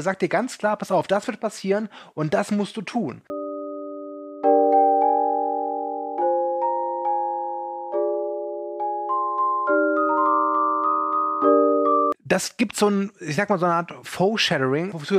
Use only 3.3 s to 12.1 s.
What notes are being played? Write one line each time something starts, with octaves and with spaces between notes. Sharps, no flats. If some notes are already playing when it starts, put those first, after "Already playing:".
Already playing: D4 G4 D5 D#6
D4 G4 A#4 D5 G5
G5
G#5
F4 C5 G#5
A#5
G#5
F4 G#4 D5
G#5
C6
C6
D#4 G4 D5 F6
D#6
A#5
C6
D6
D6
D#6
D#6
D4 G4 A#4 D5 D#6
D6